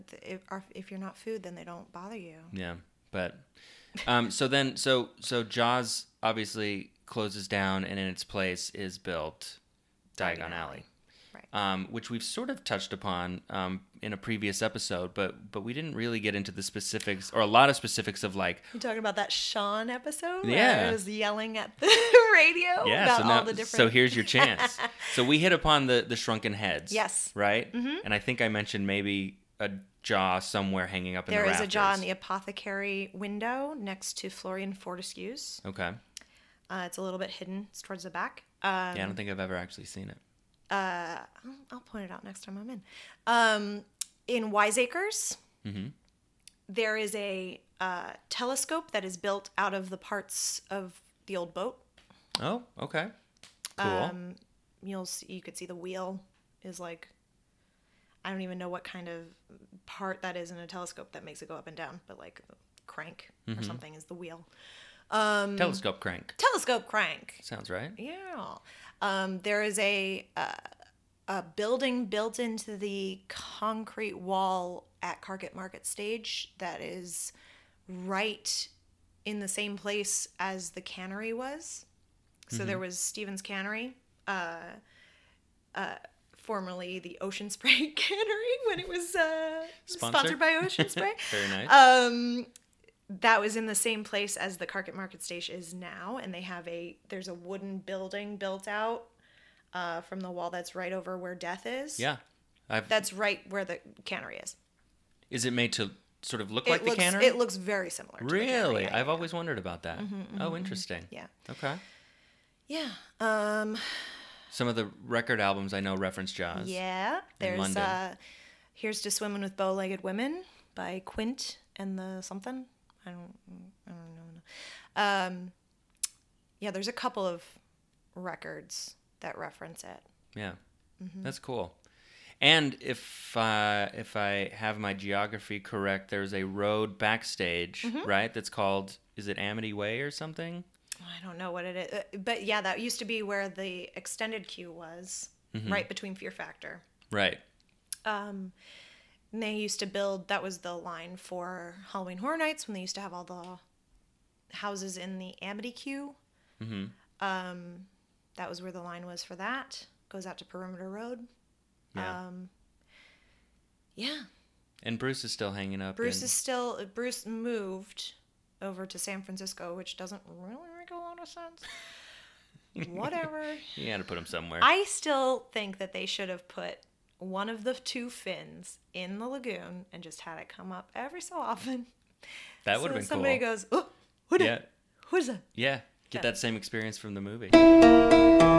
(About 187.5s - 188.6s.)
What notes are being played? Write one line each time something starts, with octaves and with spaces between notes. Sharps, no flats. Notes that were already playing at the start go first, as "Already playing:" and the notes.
E4
A#3
E4
E3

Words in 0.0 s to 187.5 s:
if, if you're not food then they don't bother you Yeah, but um, so then so so Jaws obviously closes down, and in its place is built Diagon Diagon Alley. right. Um, which we've sort of touched upon um, in a previous episode, but but we didn't really get into the specifics or a lot of specifics of like You talking about that Sean episode? Where Yeah. I was yelling at the radio yeah. about So all now, the different. so here's your chance. so we hit upon the the shrunken heads. Yes. Right. Mm-hmm. And I think I mentioned maybe a jaw somewhere hanging up in There the is a jaw in the apothecary window next to Florean Fortescue's. Okay. Uh, it's a little bit hidden. It's towards the back. Um, Yeah, I don't think I've ever actually seen it. uh, I'll- I'll point it out next time I'm in. Um, in Wiseacres, Mm-hmm. there is a uh, telescope that is built out of the parts of the old boat. Oh, okay. Cool. Um, You'll see, you could see the wheel is like I don't even know what kind of part that is in a telescope that makes it go up and down, but like crank Mm-hmm. or something is the wheel. Um, Telescope crank. Telescope crank. Sounds right. Yeah. Um, there is a uh, a building built into the concrete wall at Carkitt Market Stage that is right in the same place as the cannery was. So there was Stevens Cannery, uh, uh, formerly the Ocean Spray Cannery when it was uh, Sponsored? by Ocean Spray. Very nice. Um, that was in the same place as the Carkitt Market Station is now, and they have a there's a wooden building built out uh, from the wall that's right over where Death is. yeah. I've, that's right where the cannery is. is it made to sort of look It like looks the cannery? it looks very similar. To the cannery, really? I've always wondered about that. oh, interesting. yeah. Okay. yeah. Um, Some of the record albums I know reference Jaws. yeah. There's uh, here's to swimming with bow-legged women by Quint and the something. I don't I don't know. Um, yeah, there's a couple of records that reference it. Yeah. Mm-hmm. That's cool. And if uh, if I have my geography correct, there's a road backstage, Mm-hmm. right? That's called is it Amity Way or something? I don't know what it is, uh, but yeah, that used to be where the extended queue was, right between Fear Factor. Right. Um, and they used to build. That was the line for Halloween Horror Nights when they used to have all the houses in the Amity queue. Mm-hmm. Um, that was where the line was for that. Goes out to Perimeter Road. Yeah. Um, yeah, and Bruce is still hanging up. Bruce in- is still. Bruce moved over to San Francisco, which doesn't really make a lot of sense. Whatever. You had to put him somewhere. I still think that they should have put one of the two fins in the lagoon and just had it come up every so often. that would have been somebody cool. Somebody goes, oh, what yeah. is that? Yeah. Get that same experience from the movie.